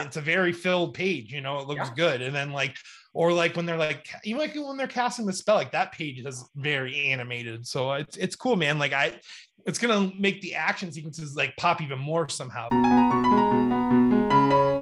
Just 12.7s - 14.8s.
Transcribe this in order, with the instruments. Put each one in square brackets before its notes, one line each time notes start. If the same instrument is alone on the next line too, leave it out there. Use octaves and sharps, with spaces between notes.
[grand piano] B2 A#5
G#5
B3
A#5
B2 C#6
B5
G#3
A#5
B2
B3
B2
G#3
C#3 B5
C#4 B5